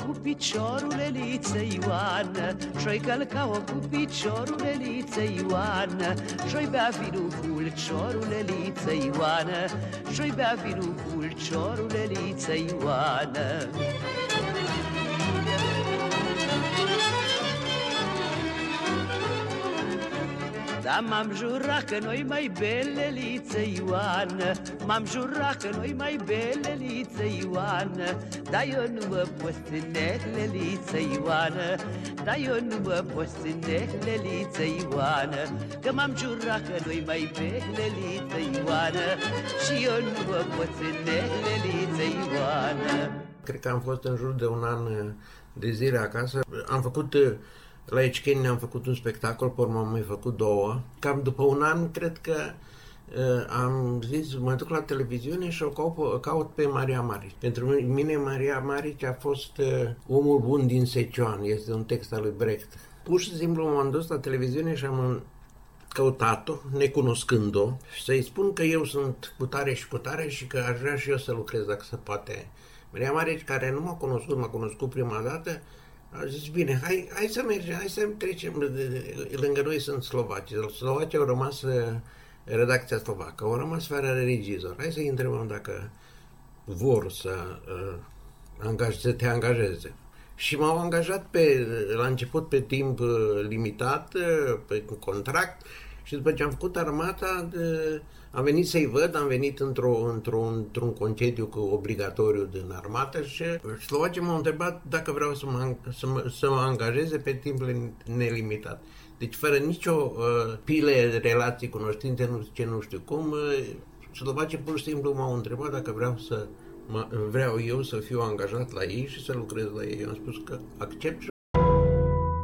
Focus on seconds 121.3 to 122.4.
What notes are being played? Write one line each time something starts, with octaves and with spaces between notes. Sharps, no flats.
F#1 E2 B4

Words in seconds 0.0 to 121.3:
cu piciorul Eliță Ioană. Și-oi călca-o cu piciorul Eliță Ioană. Și-oi bea vinul fulciorul Eliță Ioană. Și-oi bea vinul fulciorul Eliță Ioană Dar m-am jurat că noi mai beleliță Ioană. M-am jurat că noi mai beleliță Ioană. Dar eu nu mă pot ține leliță Ioană. Dar eu nu mă pot ține leliță Ioană. Că m-am jurat că noi mai beleliță Ioană. Și eu nu mă pot ține leliță Ioană. Cred că am fost în jur de un an de zile acasă. Am făcut la Echeni ne-am făcut un spectacol, pe urmă am mai făcut două. Cam după un an, cred că uh, am zis, mă duc la televiziune și o caut, caut pe Maria Marici. Pentru mine Maria Marici a fost uh, omul bun din Secioan, este un text al lui Brecht. Pur și simplu m-am dus la televiziune și am căutat-o, necunoscând-o, și să-i spun că eu sunt cu tare și cu tare și că aș vrea și eu să lucrez dacă se poate. Maria Marici, care nu m-a cunoscut, m-a cunoscut prima dată, a zis, bine, hai, hai să mergem, hai să trecem, lângă noi sunt slovaci. Slovacii au rămas uh, redacția slovacă, au rămas fără regizor. Hai să-i întrebăm dacă vor să, uh, angaj, să te angajeze. Și m-au angajat pe, la început pe timp uh, limitat, uh, pe contract, și după ce am făcut armata, am venit să-i văd, am venit într-o, într-o, într-un concediu cu obligatoriu din armată și slovacii m-au întrebat dacă vreau să mă, să mă, să mă angajeze pe timp nelimitat. Deci fără nicio uh, pile de relații, cunoștințe, nu ce nu știu cum, uh, slovacii pur și simplu m-au întrebat dacă vreau să mă, vreau eu să fiu angajat la ei și să lucrez la ei. Eu am spus că accept și